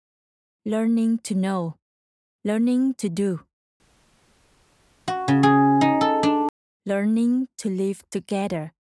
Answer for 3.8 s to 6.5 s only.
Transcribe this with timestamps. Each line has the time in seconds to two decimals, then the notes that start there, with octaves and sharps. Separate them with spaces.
5.08 F#4
5.28 C#3
5.43 G#4
5.81 D#4
6.01 A4
6.23 D4